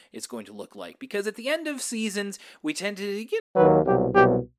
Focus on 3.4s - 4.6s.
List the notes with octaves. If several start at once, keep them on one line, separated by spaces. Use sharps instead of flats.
D#2 D#3 F#3 B4
C2 B2 F#3 G4
C2 B2 F#3 G4